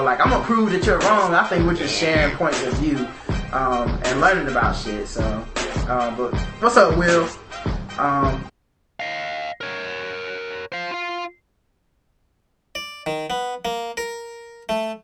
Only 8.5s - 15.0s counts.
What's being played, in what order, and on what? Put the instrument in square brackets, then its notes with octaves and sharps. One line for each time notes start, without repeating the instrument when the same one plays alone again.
[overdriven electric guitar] D#5 F5
A#4 C#5
C5 F5
F4 F5
[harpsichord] D5
D#3
B3
A#3
A#4
A3